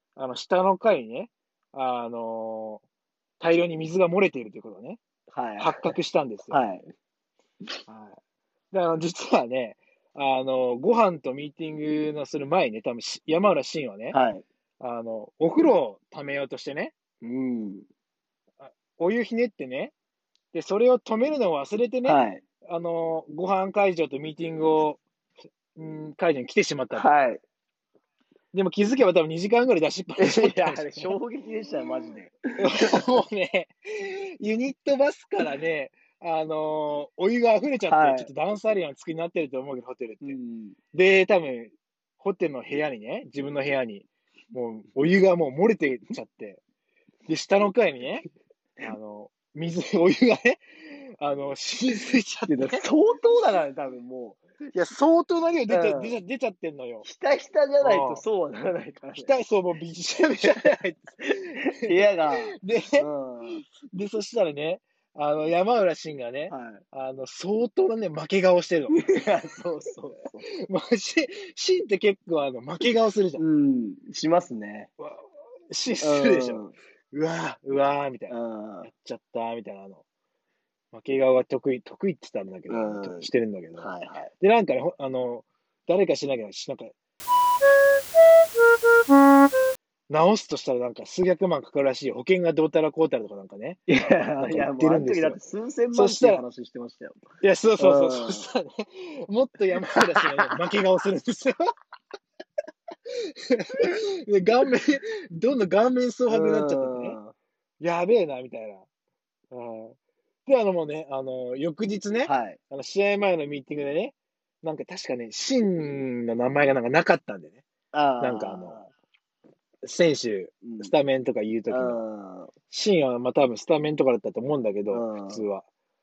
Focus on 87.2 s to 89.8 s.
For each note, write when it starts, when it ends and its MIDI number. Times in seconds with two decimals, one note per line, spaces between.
87.28 87.56 83
87.60 87.97 73
88.15 88.41 76
88.55 88.74 70
88.82 89.01 70
89.08 89.45 61
89.52 89.69 72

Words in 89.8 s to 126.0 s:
直すとしたらなんか数百万かかるらしいよ。保険がどうたらこうたらとかなんかね。いや、いや、言ってもうあの時だって数千万って話してましたよ。いや、そうそうそう。うんそしたらね、もっと山浦氏がね、負け顔するんですよ。で、顔面、どんどん顔面蒼白になっちゃっててね。やべえな、みたいな。うんで、あのもうね、あの、翌日ね、はい。あの試合前のミーティングでね、なんか確かね、シンの名前がなんかなかったんでね、あーなんかあの、選手、うんスタメンとか言うときの、うシンはまあ多分スタメンとかだったと思うんだけど、うん普通は。